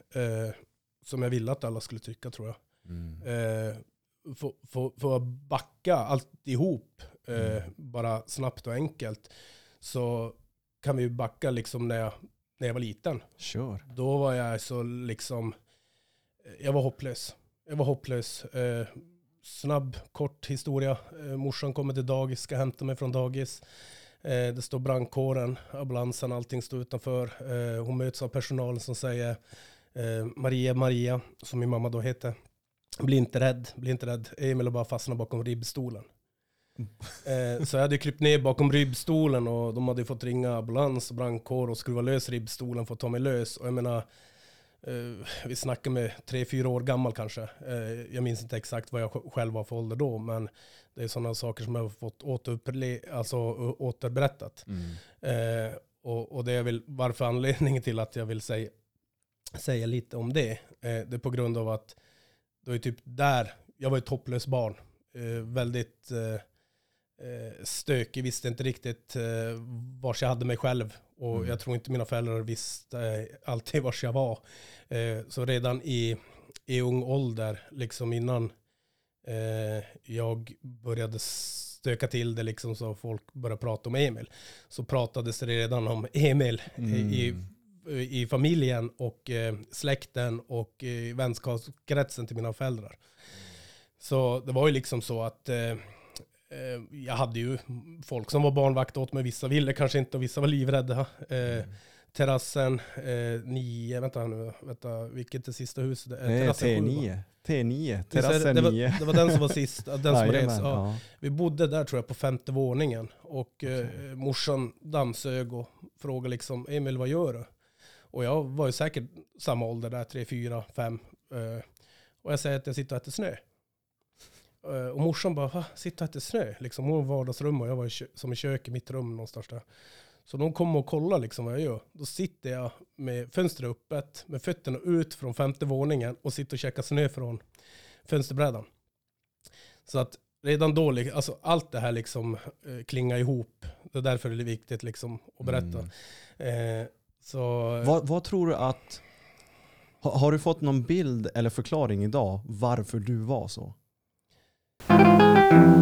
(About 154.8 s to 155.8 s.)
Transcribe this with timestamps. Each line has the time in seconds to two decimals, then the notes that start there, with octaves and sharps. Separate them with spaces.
154.90 G#2 E3 F4
154.99 G4
155.05 F4
155.20 G#4
155.36 G4
155.51 F2 E3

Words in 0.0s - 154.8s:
eh, som jag ville att alla skulle tycka tror jag. Eh, för, att backa alltihop, eh, bara snabbt och enkelt, så kan vi backa liksom när jag, när jag var liten. Kör. Då var jag så liksom, jag var hopplös. Jag var hopplös. Eh, snabb, kort historia. Eh, morsan kommer till dagis, ska hämta mig från dagis. Eh, det står brandkåren, ambulansen, allting står utanför. Eh, hon möts av personalen som säger Maria, Maria, som min mamma då hette. Bli inte rädd, bli inte rädd. Emil har bara fastnat bakom ribbstolen. Eh, så jag hade klippt ner bakom ribbstolen och de hade fått ringa ambulans och brandkår och skruva lös ribbstolen för att ta mig lös. Och jag menar, vi snackar med tre, fyra år gammal kanske. Eh, jag minns inte exakt vad jag sj- själv var för ålder då, men det är sådana saker som jag har fått återupple- alltså, återberättat. Eh, och, och det är väl varför anledningen till att jag vill säga, säga lite om det. Eh, det är på grund av att det var typ där, jag var ett hopplöst barn. Eh, väldigt eh, eh, stökig, visste inte riktigt eh, vars jag hade mig själv. Och Mm. jag tror inte mina föräldrar visste eh, alltid vars jag var. Eh, så redan i, i ung ålder, liksom innan eh, jag började stöka till det, liksom så folk började prata om Emil, så pratades det redan om Emil i, i familjen och eh, släkten och eh, vänskapskretsen till mina föräldrar. Så det var ju liksom så att eh, eh, jag hade ju folk som var barnvakt åt mig, vissa ville kanske inte och vissa var livrädda. Eh, Terrassen eh, 9, vänta nu, vänta, vilket är sista huset? Eh, Det är terrassen sju, va? T9. T9. Visst är det- Terrassen det, 9. var, det var den som var sist, den som revs. Ja. ja. Vi bodde där tror jag på femte våningen och eh, morsan dammsög och frågade liksom Emil vad gör du? Och jag var ju säkert samma ålder där, tre, fyra, fem. Eh, och jag säger att jag sitter och äter snö. Eh, och morsan bara, och äter snö? Liksom, hon var i vardagsrum och jag var i som i köket, i mitt rum någonstans där. Så de kom och kollade liksom vad jag gör. Då sitter jag med fönstret öppet, med fötterna ut från femte våningen och sitter och käkar snö från fönsterbrädan. Så att redan då, alltså allt det här liksom eh, klingar ihop. Det är därför det är viktigt liksom att berätta. Eh, så Vad, vad tror du att... Har, har du fått någon bild eller förklaring idag varför du var så?